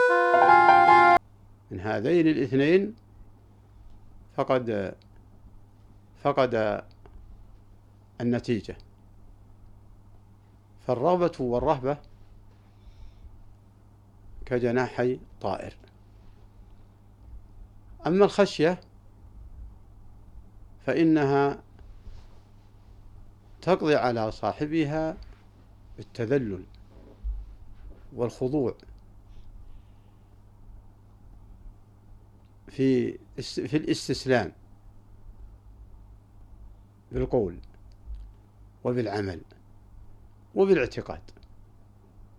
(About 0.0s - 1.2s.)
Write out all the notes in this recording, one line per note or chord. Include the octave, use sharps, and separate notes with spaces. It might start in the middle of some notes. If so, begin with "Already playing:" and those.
Already playing: B4
F4
F5
G5
F5 G#5
G5
F4 G#5